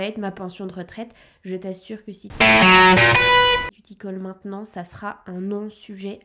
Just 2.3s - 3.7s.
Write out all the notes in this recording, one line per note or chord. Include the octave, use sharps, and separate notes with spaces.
A2
F#3
A#2
B4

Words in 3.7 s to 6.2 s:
tu t'y colles maintenant, ça sera un non-sujet